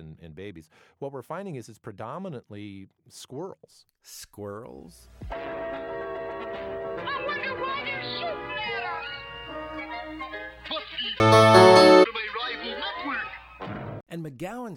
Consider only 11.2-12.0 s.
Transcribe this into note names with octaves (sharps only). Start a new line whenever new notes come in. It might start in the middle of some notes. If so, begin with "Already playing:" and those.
Already playing: A2 A4
A3
F#3
D#4